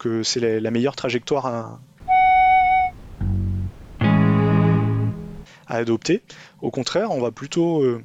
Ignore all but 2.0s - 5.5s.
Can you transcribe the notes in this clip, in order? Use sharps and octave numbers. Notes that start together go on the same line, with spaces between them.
F#5
F#1
A2 E3 G#3 C#4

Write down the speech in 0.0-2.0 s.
c'est la, meilleure trajectoire à,